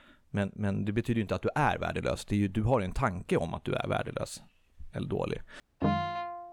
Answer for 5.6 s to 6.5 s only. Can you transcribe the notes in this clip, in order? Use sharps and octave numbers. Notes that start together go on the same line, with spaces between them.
F#2 D#3 G#3 F4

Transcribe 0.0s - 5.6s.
Men, men det betyder ju inte att du är värdelös, det är ju, du har en tanke om att du är värdelös eller dålig.